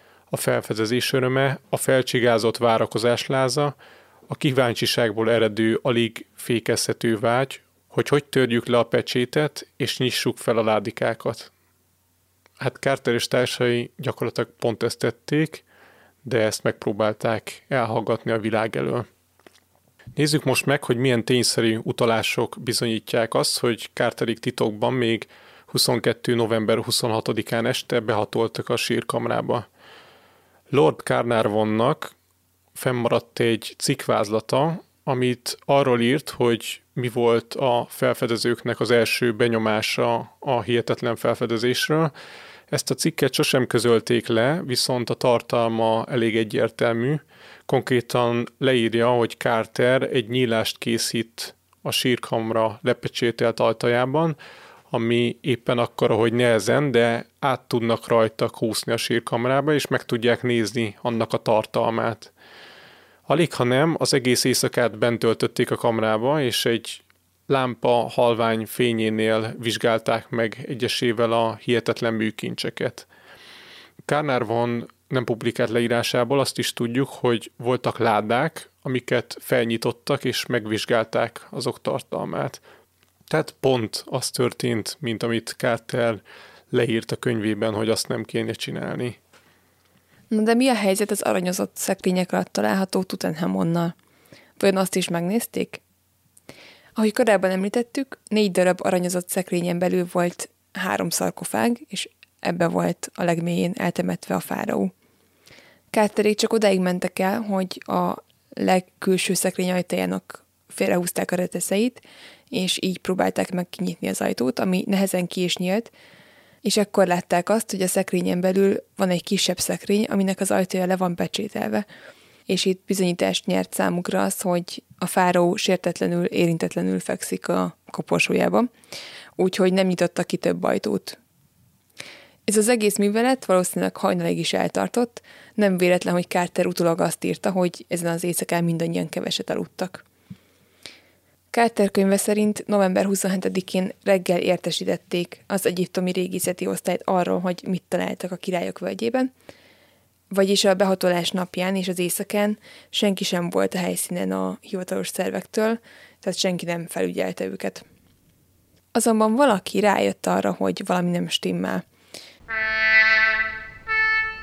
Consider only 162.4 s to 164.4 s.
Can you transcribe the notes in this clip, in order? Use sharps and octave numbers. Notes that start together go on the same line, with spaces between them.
A3
A4